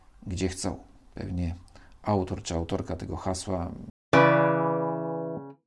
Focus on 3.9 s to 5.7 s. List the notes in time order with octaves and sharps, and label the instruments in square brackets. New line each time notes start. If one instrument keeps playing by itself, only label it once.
[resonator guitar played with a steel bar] C#3 D5 [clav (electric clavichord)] E3 B4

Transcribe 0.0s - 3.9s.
gdzie chcą. Pewnie autor czy autorka tego hasła